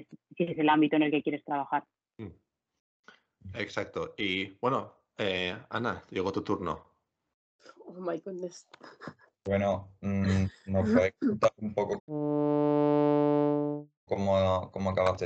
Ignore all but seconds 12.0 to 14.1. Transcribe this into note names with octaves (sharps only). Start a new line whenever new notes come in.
D3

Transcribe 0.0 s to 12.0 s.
es, si es el ámbito en el que quieres trabajar. Mm. Exacto. Y bueno, eh, Ana, llegó tu turno. Oh my goodness. Bueno, mm, ¿nos puedes contar un poco